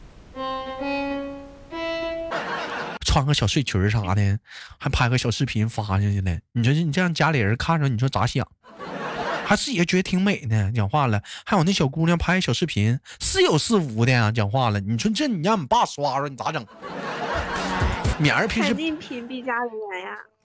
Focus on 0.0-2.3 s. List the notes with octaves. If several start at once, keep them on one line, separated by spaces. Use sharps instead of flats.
C4
C#4
E4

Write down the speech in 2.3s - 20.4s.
穿个小睡裙啥的，还拍个小视频发上去了。你说你这样家里人看着，你说咋想？还自己觉得挺美呢。讲话了，还有那小姑娘拍小视频，似有似无的啊。讲话了，你说这你让你爸刷刷，你咋整？明儿平时肯定屏蔽家里人呀。